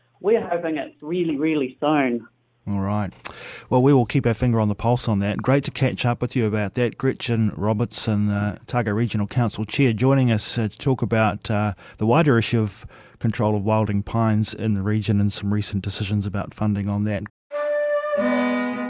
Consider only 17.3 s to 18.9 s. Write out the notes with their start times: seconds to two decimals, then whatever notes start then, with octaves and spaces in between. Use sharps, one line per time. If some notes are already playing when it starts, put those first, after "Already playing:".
17.52 D5
18.17 G#3 B3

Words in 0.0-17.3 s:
we're hoping it's really, really soon. All right. Well, we will keep our finger on the pulse on that. Great to catch up with you about that. Gretchen Robertson, uh, Otago Regional Council Chair, joining us uh, to talk about uh, the wider issue of control of wilding pines in the region and some recent decisions about funding on that.